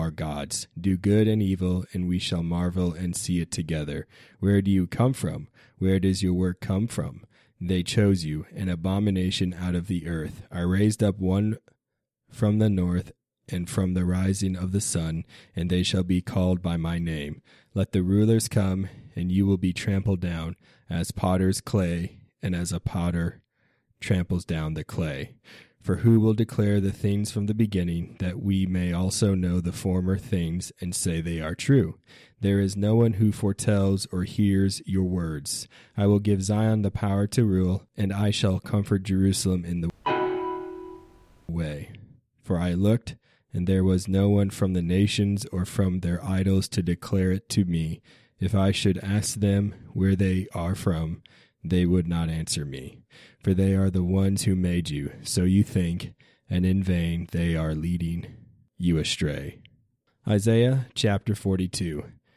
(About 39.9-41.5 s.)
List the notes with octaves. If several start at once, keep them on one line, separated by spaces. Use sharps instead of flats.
E4 F#4 D#5 G5 G#5 B5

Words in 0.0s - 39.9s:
are gods. Do good and evil, and we shall marvel and see it together. Where do you come from? Where does your work come from? They chose you, an abomination out of the earth. I raised up one from the north and from the rising of the sun, and they shall be called by my name. Let the rulers come, and you will be trampled down as potter's clay and as a potter tramples down the clay. For who will declare the things from the beginning, that we may also know the former things and say they are true? There is no one who foretells or hears your words. I will give Zion the power to rule, and I shall comfort Jerusalem in the